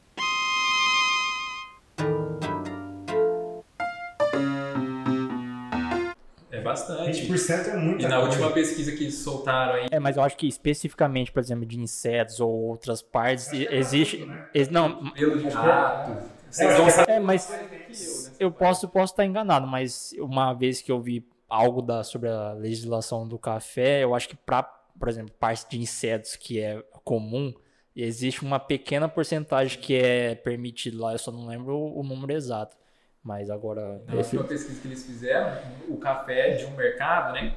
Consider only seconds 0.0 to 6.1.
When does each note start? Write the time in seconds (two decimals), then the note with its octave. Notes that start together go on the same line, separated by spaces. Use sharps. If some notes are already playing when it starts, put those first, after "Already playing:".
0.18 C6 D#6
1.98 E2 A2 D#3 B4 D5 A#5
2.42 G2 F#3 D#4 E4 G4 B5
2.65 D5 F5 A#5
3.08 F3 A3 F4 F5 A#5 B5
3.80 F5
4.20 D5
4.33 C#3
4.75 C3
5.06 C3
5.30 B2
5.72 E2
5.91 F4